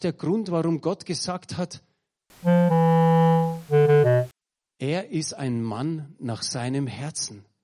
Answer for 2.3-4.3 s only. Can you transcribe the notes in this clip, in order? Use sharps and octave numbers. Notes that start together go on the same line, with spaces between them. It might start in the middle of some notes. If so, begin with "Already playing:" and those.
F3
E3
D3
D3
B2